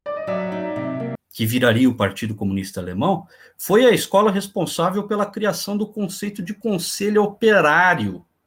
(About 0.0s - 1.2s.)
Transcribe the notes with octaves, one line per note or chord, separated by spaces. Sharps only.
D5
D#5
F#3 D5 E5
D#4
C3
A#3